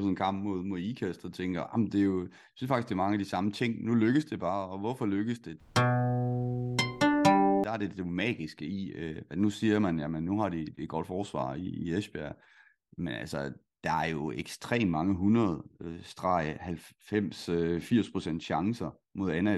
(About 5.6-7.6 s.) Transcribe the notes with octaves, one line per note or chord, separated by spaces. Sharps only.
B2
C6
D4
G3